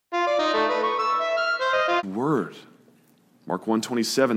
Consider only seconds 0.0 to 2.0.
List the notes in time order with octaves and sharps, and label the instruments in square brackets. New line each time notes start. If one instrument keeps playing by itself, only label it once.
[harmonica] F4
D5
D#4
A3
B4
C#6
E6
E5
F6
C5
D#5
F4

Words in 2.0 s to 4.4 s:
word. Mark 127,